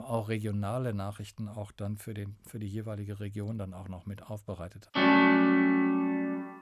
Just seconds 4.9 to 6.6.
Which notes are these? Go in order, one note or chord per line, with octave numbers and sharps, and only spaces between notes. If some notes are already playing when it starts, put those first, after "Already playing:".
F#3 G3 A3 C#4 D4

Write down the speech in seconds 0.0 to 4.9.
auch regionale Nachrichten auch dann für, den, für die jeweilige Region dann auch noch mit aufbereitet